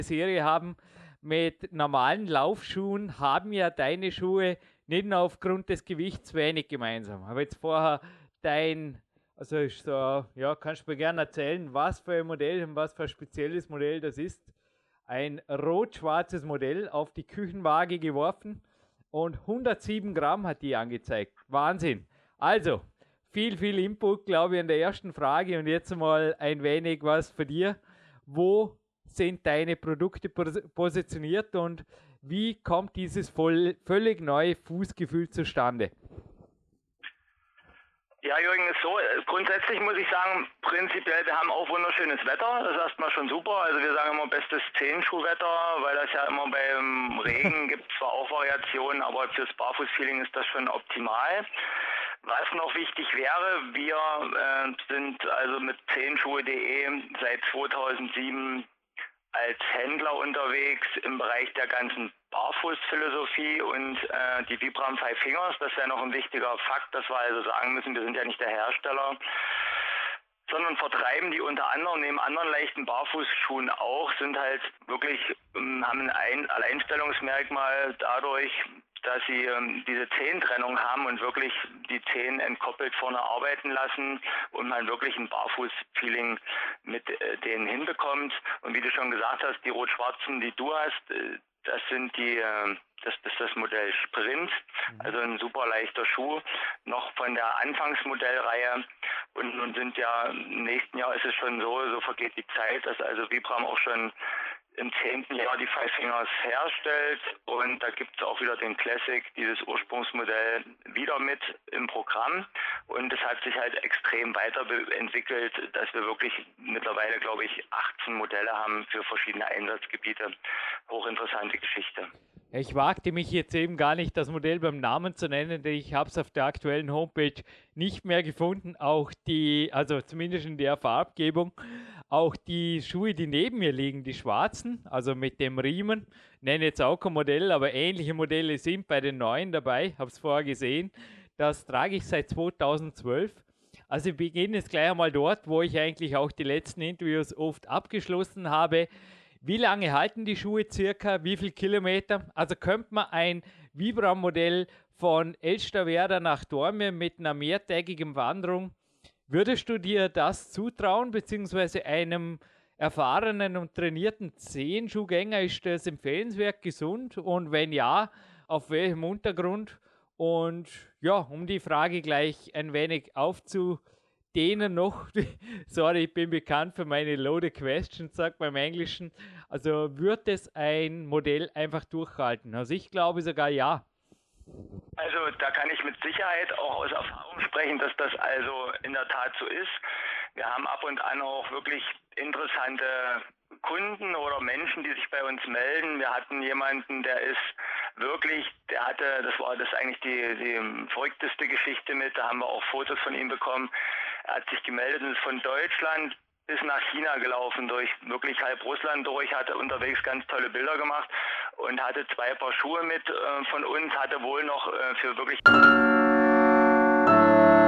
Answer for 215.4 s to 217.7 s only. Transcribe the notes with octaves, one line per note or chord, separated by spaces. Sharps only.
F#3 A#3 D4 F6
E6
F6
A2 F#3 A3 D4 E6